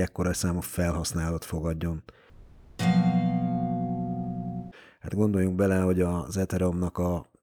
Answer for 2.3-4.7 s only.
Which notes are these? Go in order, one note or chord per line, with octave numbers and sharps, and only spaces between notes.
B2 F3 F#3 A#3 F5